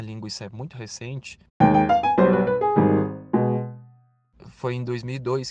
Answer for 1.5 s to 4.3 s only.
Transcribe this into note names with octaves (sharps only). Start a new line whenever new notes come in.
D#2 D#3 G#3 G5
G5
F5
G#5
B1 B2 G3 C5
B4
B4
G#4
G#1 G#2 D#3 G3
B2 G#3